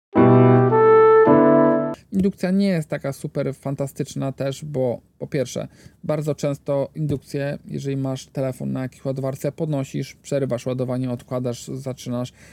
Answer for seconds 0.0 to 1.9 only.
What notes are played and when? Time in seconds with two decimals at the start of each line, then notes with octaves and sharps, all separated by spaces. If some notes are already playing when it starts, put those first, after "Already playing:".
0.15 B2 G3 E4 G4
0.71 A4
1.26 D3 B3 D4 E4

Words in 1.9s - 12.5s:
indukcja nie jest taka super fantastyczna też, bo po pierwsze, bardzo często indukcję, jeżeli masz telefon na jakiejś ładowarce, podnosisz, przerywasz ładowanie, odkładasz, zaczynasz